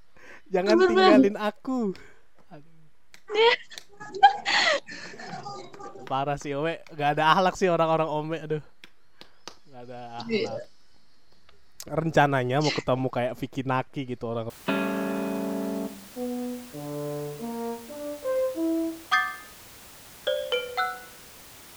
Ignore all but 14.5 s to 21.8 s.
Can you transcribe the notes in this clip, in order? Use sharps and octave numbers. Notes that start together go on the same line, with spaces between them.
G3 A3 C#4
B3
D3
A#3
D4
C5
E4
F#5 D6 D#6 G6 A6 C7
C5 D5
B4 D7
F#5 E6 F#6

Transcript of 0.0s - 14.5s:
Jangan Youtuber, Bang. tinggalin aku. Aduh. Parah sih Ome, gak ada akhlak sih orang-orang Ome, aduh. Gak ada Iya. akhlak. Rencananya mau ketemu kayak Vicky Naki gitu orang